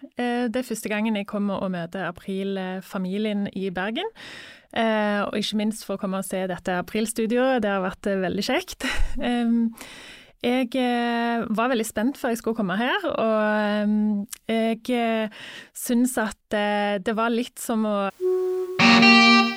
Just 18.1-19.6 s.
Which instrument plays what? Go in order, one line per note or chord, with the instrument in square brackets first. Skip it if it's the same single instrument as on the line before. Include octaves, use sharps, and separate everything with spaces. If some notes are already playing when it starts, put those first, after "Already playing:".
[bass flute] F#4
[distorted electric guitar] F#3 G4 [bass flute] A#3
[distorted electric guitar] G4